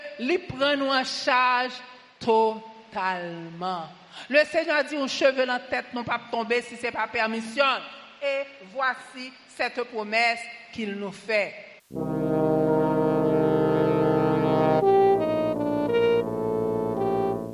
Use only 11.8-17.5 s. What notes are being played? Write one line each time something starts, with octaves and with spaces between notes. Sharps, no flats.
C2 C3 D#3
A#4
A4
A#1 A2 G4
D#4
D4
A#4
A4
G4